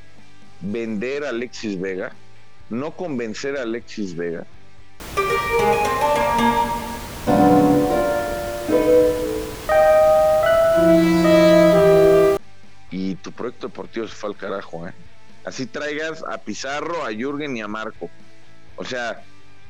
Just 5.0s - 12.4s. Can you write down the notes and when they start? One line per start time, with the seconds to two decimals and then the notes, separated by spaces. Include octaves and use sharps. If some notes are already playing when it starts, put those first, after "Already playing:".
5.17 G4
5.30 A#4
5.59 G#3
5.73 G#5
5.85 C4
6.01 D4
6.15 A#3
6.38 A#3
7.27 C#3 F3 F#3 G#3 B3 D4
7.89 F4 A#4 D5
8.68 D#4 A4 B4
9.69 D#5 G5
10.43 E5 F#6
10.76 F3 E4
11.25 D#5
11.73 E3 G4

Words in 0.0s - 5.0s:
vender a Alexis Vega, no convencer a Alexis Vega,